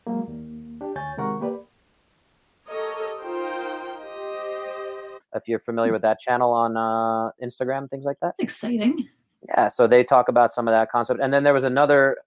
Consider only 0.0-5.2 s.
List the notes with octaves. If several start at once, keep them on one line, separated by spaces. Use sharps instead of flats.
F#3 G#3 A#3
D#2 A#3
D4 G4
D2 C#5 G#5 G6 A6
C3 D#3 G#3 A#4 F#5 C#6
A#3 G4 B4 D5
G4 A4 A#4 C#5 D#5
D#4 F4 A#4 C5 G5
G4 C5 D#5